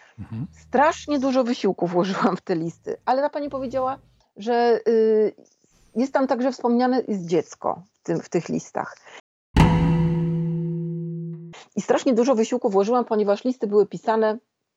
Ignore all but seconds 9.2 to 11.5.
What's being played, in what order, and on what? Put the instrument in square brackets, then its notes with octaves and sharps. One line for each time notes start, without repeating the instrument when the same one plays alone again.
[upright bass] E3 F4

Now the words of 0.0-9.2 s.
Mhm. Strasznie dużo wysiłku włożyłam w te listy, ale ta pani powiedziała, że jest tam także wspomniane jest dziecko w, tym, w tych listach.